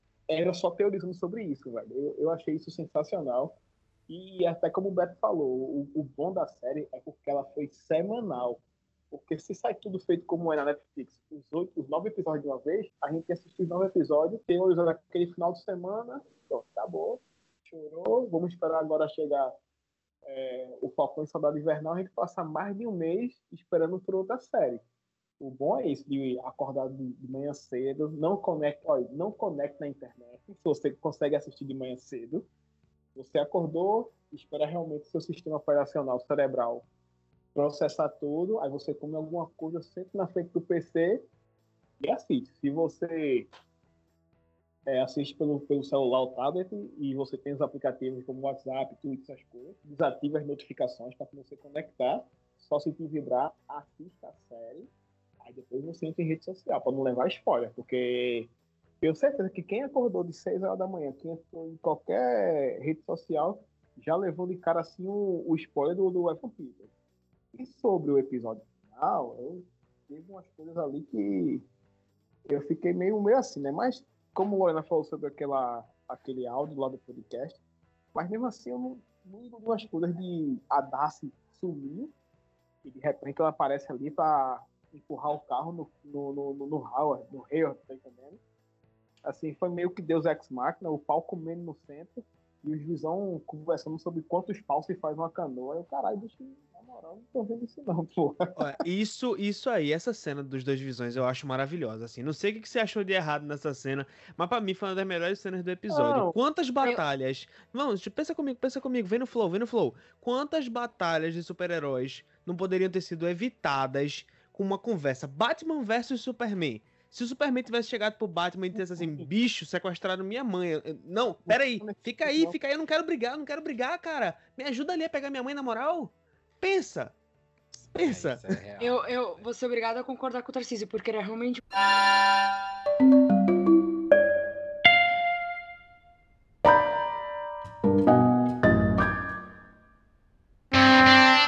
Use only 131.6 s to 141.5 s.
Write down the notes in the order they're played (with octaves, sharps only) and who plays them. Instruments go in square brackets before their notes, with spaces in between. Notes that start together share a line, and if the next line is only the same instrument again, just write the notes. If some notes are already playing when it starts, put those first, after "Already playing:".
[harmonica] G5 B5 [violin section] F6 A6
[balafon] D5
C4
D5
G3
F4
E4
[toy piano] D5
[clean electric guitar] F5
[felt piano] D5 A#5 B5 G6
G2 D4 A#4
B2 D#5 F#5 G#5
A1 F#2 F#4 D#5 A6
D6 G6 G#6
[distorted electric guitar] G2 [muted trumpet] C4
[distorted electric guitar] D4